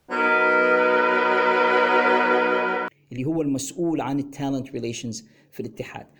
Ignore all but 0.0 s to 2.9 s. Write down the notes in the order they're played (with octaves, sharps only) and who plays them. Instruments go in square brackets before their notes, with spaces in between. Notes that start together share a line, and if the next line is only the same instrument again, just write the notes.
[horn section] F#3 B3 D#4 A#4 B4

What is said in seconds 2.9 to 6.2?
اللي هو المسؤول عن ال talent relations في الاتحاد.